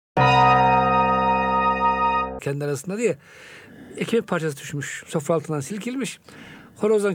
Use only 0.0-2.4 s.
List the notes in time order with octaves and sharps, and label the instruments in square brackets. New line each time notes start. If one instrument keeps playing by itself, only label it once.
[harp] C2 B5 [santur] F#5 [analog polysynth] A#5 D#6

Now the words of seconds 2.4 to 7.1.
kendi arasında diye. Ekmek parçası düşmüş. Sofra altından silkilmiş. Horozdan